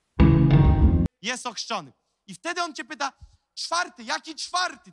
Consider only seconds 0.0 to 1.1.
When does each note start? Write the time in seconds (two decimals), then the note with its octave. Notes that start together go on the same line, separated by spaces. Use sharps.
0.20 C#3 E3
0.50 F#1 D#3
0.64 D2
0.82 F2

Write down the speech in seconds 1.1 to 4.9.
jest ochrzczony. I wtedy on cię pyta, czwarty, jaki czwarty?